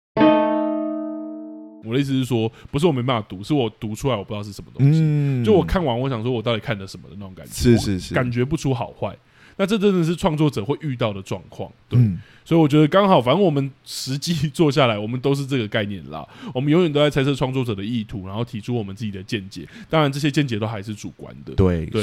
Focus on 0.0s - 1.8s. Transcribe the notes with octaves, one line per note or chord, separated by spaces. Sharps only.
A3 D#4